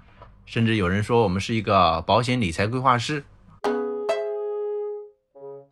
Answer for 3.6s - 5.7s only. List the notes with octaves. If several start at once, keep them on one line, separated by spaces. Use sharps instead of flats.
C#3 B3 G#4
C5 E5
C#3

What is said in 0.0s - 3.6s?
甚至有人说我们是一个保险理财规划师，